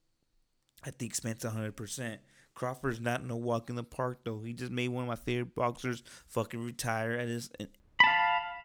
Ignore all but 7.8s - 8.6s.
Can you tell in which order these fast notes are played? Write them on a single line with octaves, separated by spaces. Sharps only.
B5 A5 F5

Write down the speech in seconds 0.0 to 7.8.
I think Spence 100%. Crawford's not no walk in the park though. He just made one of my favorite boxers fucking retire at his